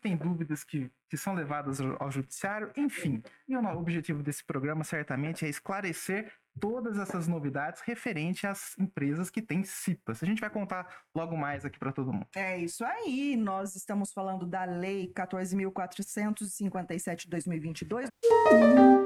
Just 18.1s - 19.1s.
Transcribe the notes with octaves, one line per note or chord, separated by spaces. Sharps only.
A#4
A4 A#5
D#5
A#3
D5
C4
G4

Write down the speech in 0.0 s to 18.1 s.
tem dúvidas que, que são levadas ao judiciário, enfim. E o objetivo desse programa certamente é esclarecer todas essas novidades referente às empresas que têm CIPAS. A gente vai contar logo mais aqui para todo mundo. É isso aí. Nós estamos falando da Lei 14.457 de 2022.